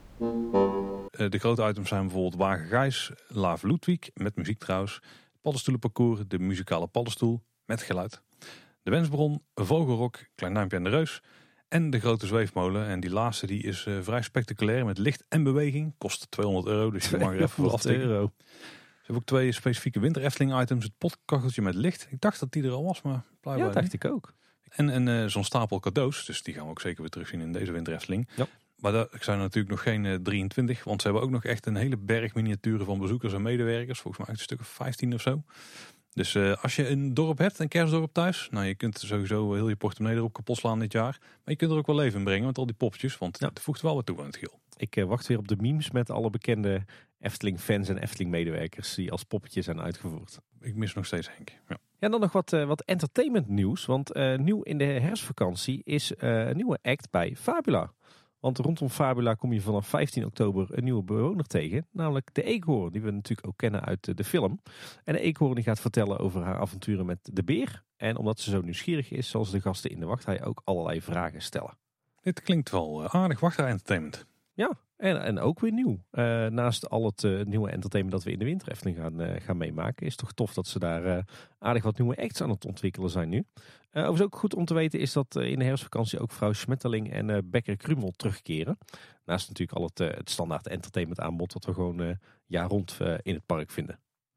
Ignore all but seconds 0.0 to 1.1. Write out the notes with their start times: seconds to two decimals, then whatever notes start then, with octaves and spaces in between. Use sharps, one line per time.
0.21 A#2
0.53 G2